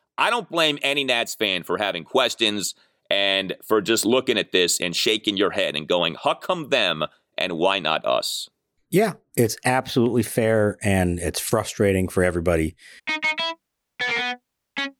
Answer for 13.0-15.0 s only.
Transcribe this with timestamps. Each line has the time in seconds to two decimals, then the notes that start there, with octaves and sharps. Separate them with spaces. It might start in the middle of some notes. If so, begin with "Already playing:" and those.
13.09 D#4
13.25 D#4
13.40 E4
14.01 B3
14.09 A#3
14.16 B3
14.78 C#4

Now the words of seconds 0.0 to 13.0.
I don't blame any Nats fan for having questions and for just looking at this and shaking your head and going, how come them and why not us? Yeah, it's absolutely fair and it's frustrating for everybody